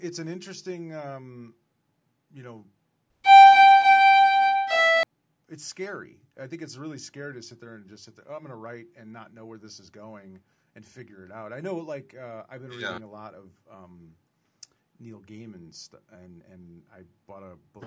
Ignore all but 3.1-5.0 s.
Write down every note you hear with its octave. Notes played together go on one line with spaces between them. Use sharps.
G5
G5
G5
E5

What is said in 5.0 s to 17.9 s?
it's scary. I think it's really scary to sit there and just sit there. Oh, I'm going to write and not know where this is going and figure it out. I know, like uh, I've been reading Yeah. a lot of um, Neil Gaiman st- and and I bought a book.